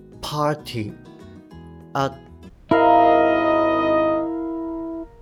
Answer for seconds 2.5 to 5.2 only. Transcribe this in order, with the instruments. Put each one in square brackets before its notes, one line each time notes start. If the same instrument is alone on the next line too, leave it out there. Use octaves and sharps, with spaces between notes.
[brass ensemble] G#1 D#5 [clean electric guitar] E4 [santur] A#4 F5 A#5